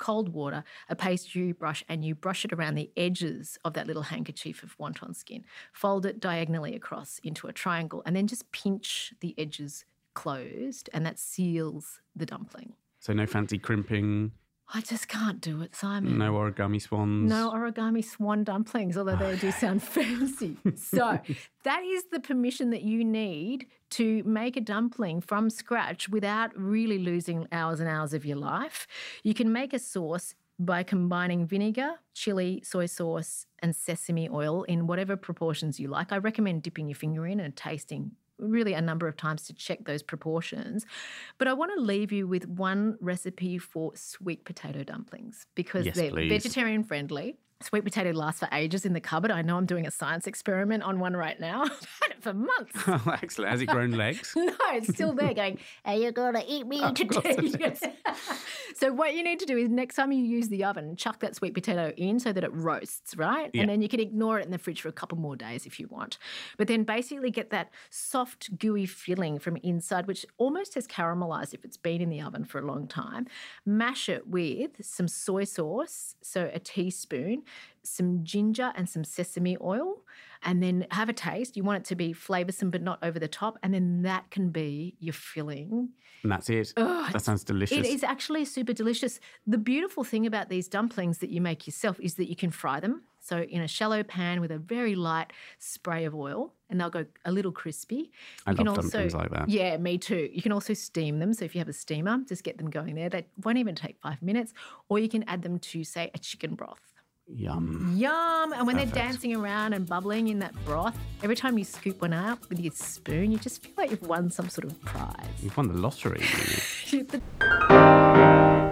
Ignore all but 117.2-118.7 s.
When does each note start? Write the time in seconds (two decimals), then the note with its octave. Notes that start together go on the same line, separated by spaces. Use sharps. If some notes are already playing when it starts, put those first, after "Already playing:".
117.41 G6
117.51 F6
117.61 D#6
117.69 G2 D#3 G3 C4 D5 D6
118.14 G2 D#3 G3 C4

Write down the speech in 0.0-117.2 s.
cold water, a pastry brush, and you brush it around the edges of that little handkerchief of wonton skin. Fold it diagonally across into a triangle, and then just pinch the edges closed, and that seals the dumpling. so no fancy crimping, I just can't do it, Simon. no origami swans. No origami swan dumplings, although they do sound fancy. So, that is the permission that you need to make a dumpling from scratch without really losing hours and hours of your life. You can make a sauce by combining vinegar, chili, soy sauce, and sesame oil in whatever proportions you like. I recommend dipping your finger in and tasting really a number of times to check those proportions. But I want to leave you with one recipe for sweet potato dumplings because Yes, they're please. vegetarian friendly. Sweet potato lasts for ages in the cupboard. I know I'm doing a science experiment on one right now. I've had it for months. Oh, excellent. Has it grown legs? No, it's still there going, Are you going to eat me oh, today? So, what you need to do is next time you use the oven, chuck that sweet potato in so that it roasts, right? Yeah. And then you can ignore it in the fridge for a couple more days if you want. But then basically get that soft, gooey filling from inside, which almost has caramelized if it's been in the oven for a long time. Mash it with some soy sauce, so a teaspoon, some ginger and some sesame oil, and then have a taste. You want it to be flavoursome but not over the top, and then that can be your filling. And that's it. that sounds delicious. It is actually super delicious. The beautiful thing about these dumplings that you make yourself is that you can fry them. So in a shallow pan with a very light spray of oil, and they'll go a little crispy. I You can love also, dumplings like that. Yeah, me too. You can also steam them. So if you have a steamer, just get them going there. They won't even take five minutes. Or you can add them to, say, a chicken broth. Yum. Yum. And when Perfect. they're dancing around and bubbling in that broth, every time you scoop one out with your spoon, you just feel like you've won some sort of prize. You've won the lottery. the